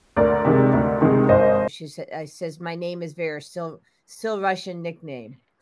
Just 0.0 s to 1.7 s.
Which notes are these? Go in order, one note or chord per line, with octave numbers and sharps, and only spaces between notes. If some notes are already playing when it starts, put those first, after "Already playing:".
D2 A#4 D5
C3 D#3 G#3
D2
C3 D#3 G#3
G#1 C5 D#5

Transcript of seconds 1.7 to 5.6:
She said, "I says my name is Vera, still still Russian nickname."